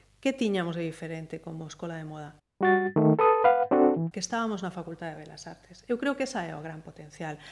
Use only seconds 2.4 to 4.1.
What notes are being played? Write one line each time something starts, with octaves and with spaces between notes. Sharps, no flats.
G3 F#4 A6
D#3 A3
A4 B4 A5 D#6
B4 F5 F#5
C4 D4 F#4 A4
E3